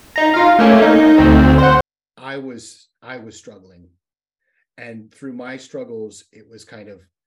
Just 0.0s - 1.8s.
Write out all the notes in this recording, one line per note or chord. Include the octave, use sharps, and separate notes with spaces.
D#4 A#5
F4 F5
A3 A#3 C#4
D#4
D2 C4
C5 F#5